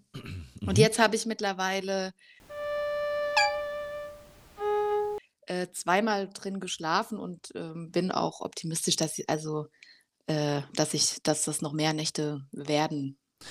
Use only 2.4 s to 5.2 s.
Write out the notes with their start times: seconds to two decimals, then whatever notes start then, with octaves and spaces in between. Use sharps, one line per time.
2.55 D5
3.37 G#5 D7
4.59 G#4